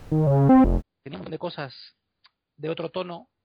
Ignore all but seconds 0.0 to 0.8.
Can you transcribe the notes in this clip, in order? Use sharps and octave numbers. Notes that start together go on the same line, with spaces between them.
D#3
C#3
C4
F1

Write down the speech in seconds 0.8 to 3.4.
tenía un montón de cosas de otro tono